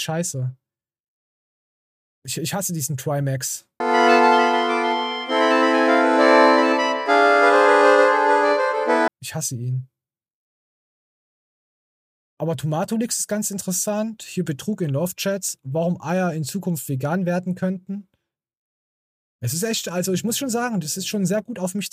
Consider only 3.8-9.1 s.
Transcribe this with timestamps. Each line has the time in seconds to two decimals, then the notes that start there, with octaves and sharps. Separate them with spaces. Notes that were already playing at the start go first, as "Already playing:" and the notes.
Already playing: B3 F4 A4
3.93 B5
4.08 A5
4.23 A5
4.32 C6
4.38 B5
4.53 C6
4.69 D6
4.83 C6
5.28 C4 E4 A4 C6
5.40 B5
5.50 A5
5.62 B5
5.73 G#5
5.88 F5
6.03 B4
6.18 D5
6.57 B5
6.62 A5
6.78 B5
7.08 D4 G#4 F5
7.42 B4
7.52 C5
7.67 B4
7.83 C5
7.98 C5
8.13 A4
8.28 B4
8.42 D5
8.58 C5
8.72 A4
8.87 B3 E4 A4 B4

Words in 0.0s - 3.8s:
Scheiße. Ich, ich hasse diesen Trimax.